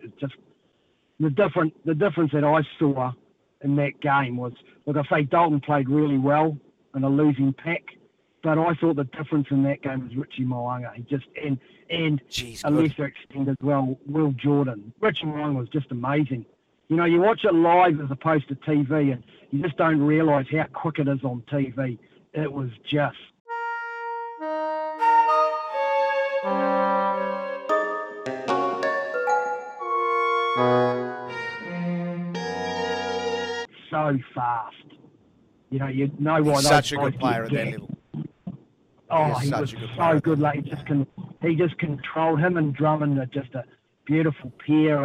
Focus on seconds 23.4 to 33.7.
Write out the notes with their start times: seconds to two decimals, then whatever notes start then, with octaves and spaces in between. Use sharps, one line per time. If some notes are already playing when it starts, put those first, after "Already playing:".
23.48 A#4
24.40 D#4
24.99 A#4 A#5
25.27 D#5 D#6
25.69 C#5 A5
26.45 G3 C#4 C5
27.14 C5 C#5
27.69 D#4 G#4 D#5 D#6
28.26 C3
28.48 A#3 C#4 F#4
28.83 C#5 D#5
29.14 B4
29.27 F#5 G#5
29.82 F4 A#4 C#6
30.56 B2 F#4 G#4 B4
31.28 A#4
31.64 F3
32.35 F#2 B3 A#4 G#5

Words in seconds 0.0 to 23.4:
It's just the different the difference that I saw in that game was, like I say, Dalton played really well in a losing pack, but I thought the difference in that game was Richie Mo'unga. He just and and Jeez, a lesser extent as well, Will Jordan. Richie Mo'unga was just amazing. You know, you watch it live as opposed to TV, and you just don't realise how quick it is on TV. It was just